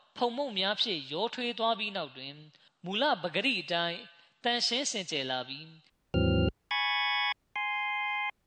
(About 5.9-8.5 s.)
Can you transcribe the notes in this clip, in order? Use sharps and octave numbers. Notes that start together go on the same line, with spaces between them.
D#2 G#2 E3 F#3 C4 F6
G#5 B5 C#6 G#6 A6
G#5 C6